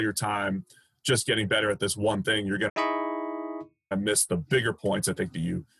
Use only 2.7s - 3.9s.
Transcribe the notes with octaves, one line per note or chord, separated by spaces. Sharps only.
D#4 E4 G#4 D#5 B5 C#6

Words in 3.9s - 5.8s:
to miss the bigger points. I think that you